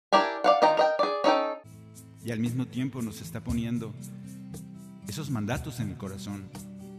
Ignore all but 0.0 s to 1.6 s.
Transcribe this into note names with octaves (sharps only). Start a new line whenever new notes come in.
D4 E4 G4 A#4 G#5
D5 F5 F#5
D#3 F4 D#5 G5 A#5
A#4 D#5 G5
G#4 D5
C#4 D#4 A4 G5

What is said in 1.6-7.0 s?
Y al mismo tiempo nos está poniendo esos mandatos en el corazón